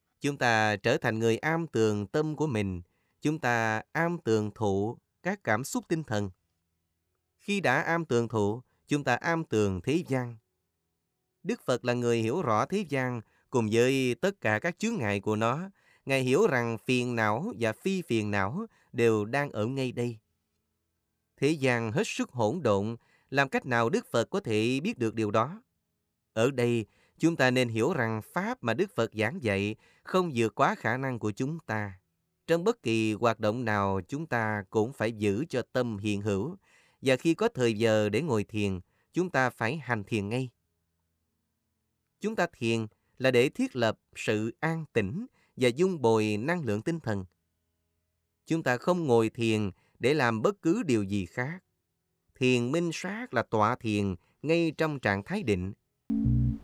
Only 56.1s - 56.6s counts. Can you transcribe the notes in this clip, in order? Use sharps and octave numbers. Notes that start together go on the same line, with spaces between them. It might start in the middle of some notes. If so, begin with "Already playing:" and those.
Already playing: A3 C#4
B1 B2